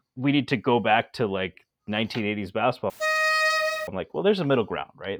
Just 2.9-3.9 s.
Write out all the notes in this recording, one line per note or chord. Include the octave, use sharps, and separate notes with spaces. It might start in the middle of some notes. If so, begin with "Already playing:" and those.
D#5